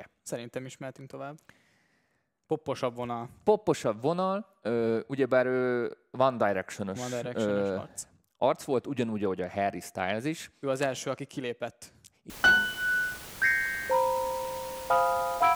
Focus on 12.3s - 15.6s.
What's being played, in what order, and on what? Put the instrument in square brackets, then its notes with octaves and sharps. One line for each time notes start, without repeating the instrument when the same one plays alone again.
[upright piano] F#6
[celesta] G6 G#6 A#6 C7 C#7
C5 A#5 B5
C5 F5 G#5 B5 D#6 F6
F5 F#5 B5 E6 G#6 D7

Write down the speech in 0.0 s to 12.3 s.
Ja, szerintem is mehetünk tovább. Popposabb vonal. Popposabb vonal, ö, ugyebár ő One Direction-ös, One Direction-ös ö, arc. arc volt, ugyanúgy, ahogy a Harry Styles is. Ő az első, aki kilépett.